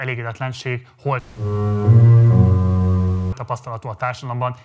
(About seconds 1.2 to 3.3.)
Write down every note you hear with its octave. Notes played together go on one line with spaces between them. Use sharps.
G#2
A#2
F#2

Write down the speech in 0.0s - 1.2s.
elégedetlenség hol